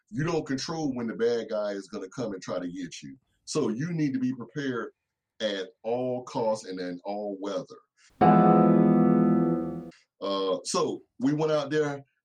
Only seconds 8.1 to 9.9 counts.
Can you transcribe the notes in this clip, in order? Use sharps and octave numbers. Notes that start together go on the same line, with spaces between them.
E2 E3 F3 G#3 B3 E4 F#5 G#5